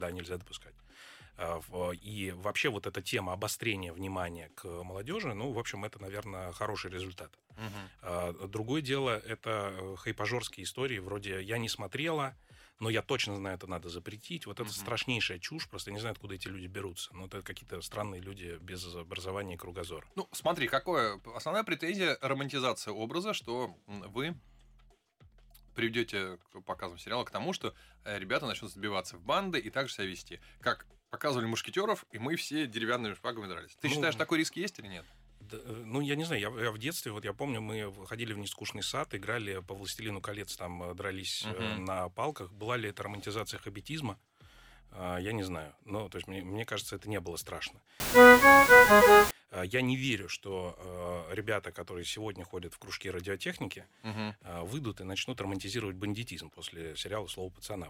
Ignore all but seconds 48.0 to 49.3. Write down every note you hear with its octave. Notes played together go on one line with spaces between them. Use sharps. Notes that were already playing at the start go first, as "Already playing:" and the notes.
B3 B4
C#4 C#5
B3 B4
G#3 G#4
B4
G#3 G#4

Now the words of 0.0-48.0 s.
Да, нельзя допускать. А, И вообще вот эта тема обострения внимания к молодежи, ну, в общем, это, наверное, хороший результат. А, Другое дело, это э, хайпажорские истории, вроде «я не смотрела», но я точно знаю, это надо запретить. Вот это Мгм. страшнейшая чушь, просто я не знаю, откуда эти люди берутся. Ну, это какие-то странные люди без образования и кругозора. Ну, смотри, какое основная претензия романтизация образа, что вы приведете к показам сериала к тому, что э, ребята начнут сбиваться в банды и так же себя вести. Как показывали мушкетеров, и мы все деревянными шпагами дрались. Ты Ну, считаешь, такой риск есть или нет? Да, э, ну, я не знаю, я, я в детстве, вот я помню, мы ходили в нескучный сад, играли по «Властелину колец», там э, дрались Мгм. на палках. Была ли это романтизация хоббитизма? А, Я не знаю. Ну, то есть, мне, мне кажется, это не было страшно.